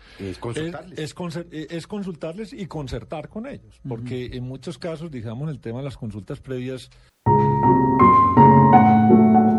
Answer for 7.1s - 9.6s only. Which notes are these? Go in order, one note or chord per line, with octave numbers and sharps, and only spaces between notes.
C#2 A#5
C3 F#3 A#5
F#2 C6
C#3 A3 A#5
A2 F#5
F#3 A3
F#5